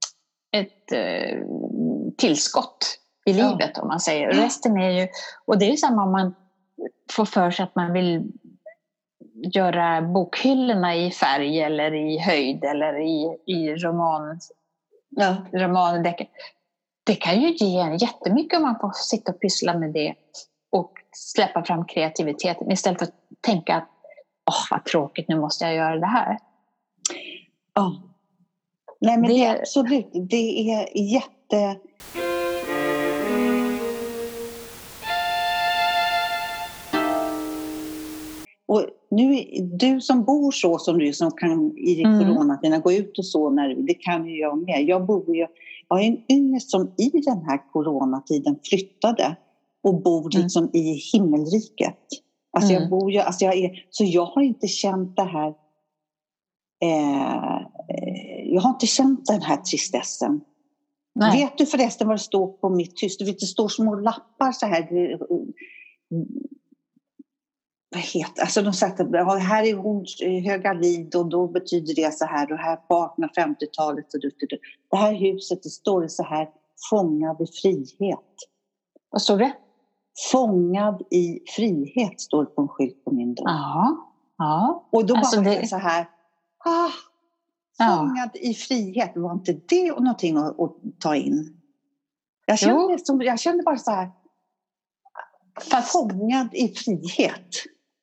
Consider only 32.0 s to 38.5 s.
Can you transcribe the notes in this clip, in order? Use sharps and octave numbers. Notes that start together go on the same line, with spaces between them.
F4 C5
D3 F3
G#3 B3
A#3
F5 A5
D#4 G4 A4 C5 E5 F5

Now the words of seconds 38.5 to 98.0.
Och nu, du som bor så som du som kan i Mm. coronatiden gå ut och så, när, det kan ju jag med. Jag bor ju, jag har en yngst som i den här coronatiden flyttade och bor Mm. liksom i himmelriket. Alltså jag Mm. bor ju, alltså jag är, så jag har inte känt det här eh, eh, jag har inte känt den här tristessen. Nej. Vet du förresten vad det står på mitt hus? Du vet, det står små lappar så här. Vad heter alltså de sätter, ja, här är hon eh, Högalid och då betyder det så här och här på 1850-talet. Och du, du, du. Det här huset det står så här, fångad i frihet. Vad står det? Fångad i frihet står det på en skylt på min dörr. Ja. ja. Och då Alltså, bara det- så här, ah, Ja. fångad i frihet, var inte det någonting att, att ta in? Jag kände, som, jag kände bara så här, Fast, fångad i frihet.